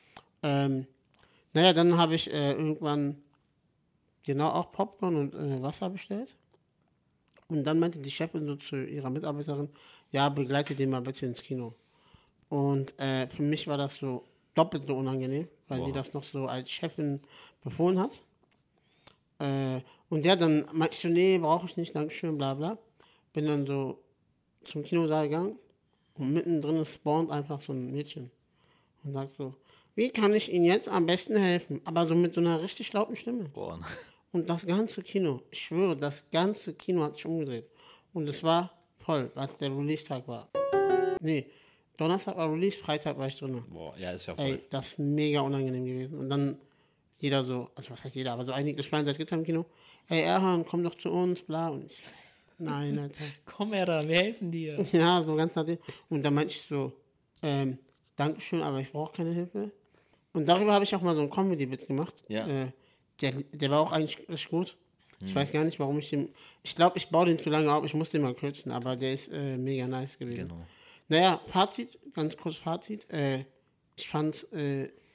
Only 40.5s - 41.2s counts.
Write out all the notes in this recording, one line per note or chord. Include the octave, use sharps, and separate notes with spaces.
C#5
G4
F#4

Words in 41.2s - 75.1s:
Nee, Donnerstag war Release, Freitag war ich drin. Boah, ja, ist ja voll. Ey, das ist mega unangenehm gewesen. Und dann jeder so, also was heißt jeder, aber so einige Schweine seit Gitter im Kino. Ey, Erhan, komm doch zu uns, bla. Und ich, nein, Alter. Komm her da, wir helfen dir. Ja, so ganz dem. Und dann meinte ich so, ähm, Dankeschön, aber ich brauche keine Hilfe. Und darüber habe ich auch mal so einen Comedy-Bit gemacht. Ja. Äh, der, der war auch eigentlich richtig gut. Ich weiß gar nicht, warum ich den. Ich glaube, ich baue den zu lange auf, ich muss den mal kürzen, aber der ist äh, mega nice gewesen. Genau. Naja, Fazit, ganz kurz Fazit. Äh, ich fand äh,